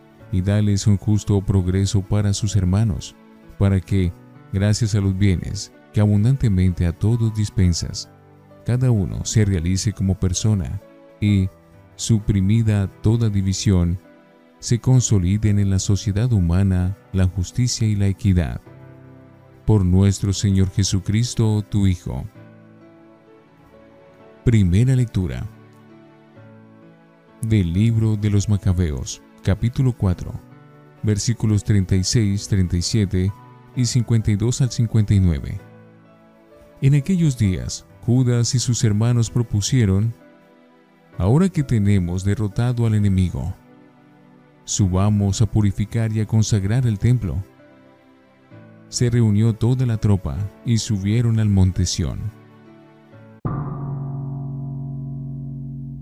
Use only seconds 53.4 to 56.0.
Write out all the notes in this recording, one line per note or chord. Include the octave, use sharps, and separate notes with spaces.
A#1 C#3 F3 F#3